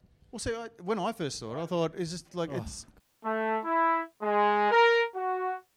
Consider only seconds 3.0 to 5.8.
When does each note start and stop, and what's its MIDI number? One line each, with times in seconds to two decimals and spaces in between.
3.23 3.57 57
3.64 3.99 64
4.21 4.69 56
4.71 5.02 70
5.15 5.54 66